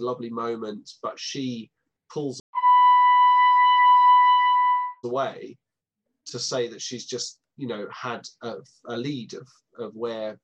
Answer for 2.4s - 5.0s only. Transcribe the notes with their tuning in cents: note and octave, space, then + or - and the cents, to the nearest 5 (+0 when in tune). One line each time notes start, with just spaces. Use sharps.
B5 +5